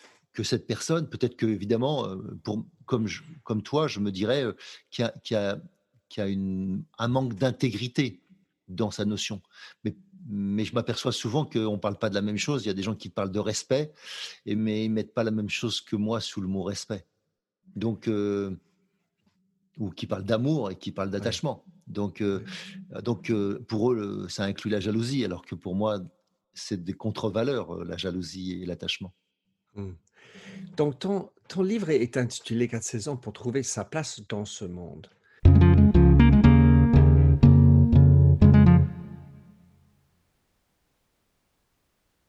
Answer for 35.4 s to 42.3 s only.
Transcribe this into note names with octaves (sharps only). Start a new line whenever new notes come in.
F2 C#3
G#3
F3
G#3
C#2 C#3 F3
A#3
G#3
D#2 C#3 A#3
D#2 C#3
F2 C#3 A#3
F2 C#3
F2 C#3 G#3
G#3
F3